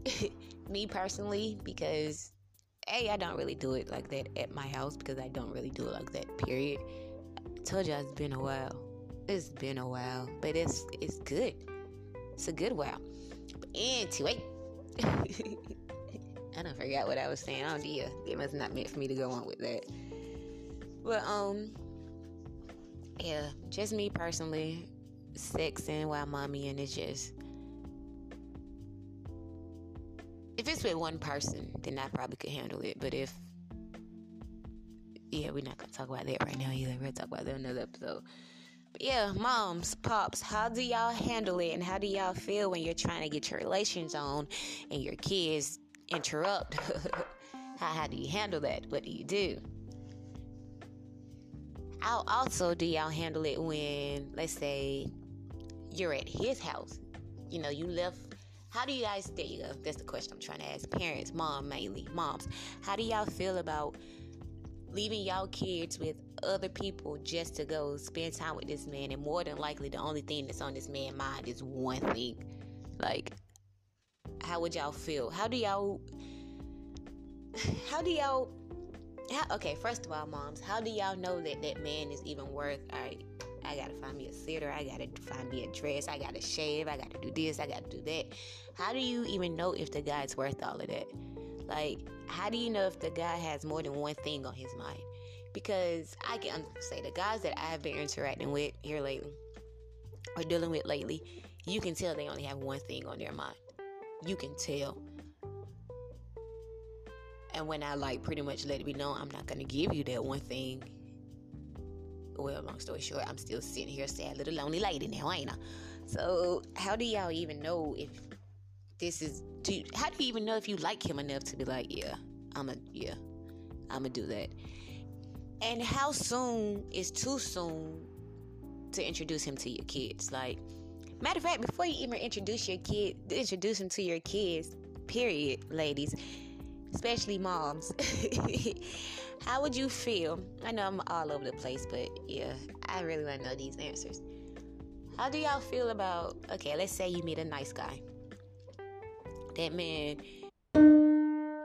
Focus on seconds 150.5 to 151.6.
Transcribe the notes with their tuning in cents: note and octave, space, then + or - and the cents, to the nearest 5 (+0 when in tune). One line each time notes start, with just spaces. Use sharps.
D#4 -45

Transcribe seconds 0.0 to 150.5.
Me personally, because a I don't really do it like that at my house because I don't really do it like that. Period. I told you it's been a while. It's been a while, but it's it's good. It's a good while. But anyway. I don't forget what I was saying. Oh dear, it must not meant for me to go on with that. But um, yeah, just me personally, sexing while mommy and it's just. If it's with one person, then I probably could handle it. But if yeah, we're not gonna talk about that right now either. We'll talk about that another episode. But yeah, moms, pops, how do y'all handle it and how do y'all feel when you're trying to get your relations on and your kids interrupt? how, how do you handle that? What do you do? How also do y'all handle it when, let's say, you're at his house? You know, you left. How do you guys, there you. That's the question I'm trying to ask. Parents, mom mainly, moms. How do y'all feel about leaving y'all kids with other people just to go spend time with this man and more than likely the only thing that's on this man's mind is one thing like how would y'all feel how do y'all how do y'all how, okay first of all moms how do y'all know that that man is even worth all right I gotta find me a sitter. I gotta find me a dress. I gotta shave. I gotta do this. I gotta do that. How do you even know if the guy's worth all of that? Like, how do you know if the guy has more than one thing on his mind? Because I can say the guys that I've been interacting with here lately or dealing with lately, you can tell they only have one thing on their mind. You can tell. And when I like pretty much let it be known, I'm not gonna give you that one thing. Well, long story short, I'm still sitting here sad little lonely lady now, ain't I? So how do y'all even know if this is do you, how do you even know if you like him enough to be like yeah i'm a yeah i'm gonna do that and how soon is too soon to introduce him to your kids like matter of fact before you even introduce your kid introduce him to your kids period ladies especially moms how would you feel i know i'm all over the place but yeah i really want to know these answers how do y'all feel about okay let's say you meet a nice guy that man,